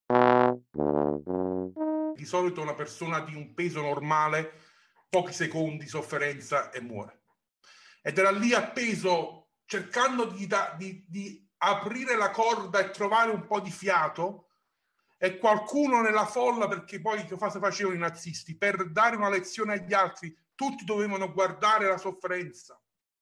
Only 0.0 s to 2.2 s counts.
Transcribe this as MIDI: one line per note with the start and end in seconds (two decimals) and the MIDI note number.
0.10 0.50 47
0.75 1.15 38
1.27 1.65 42
1.77 2.11 63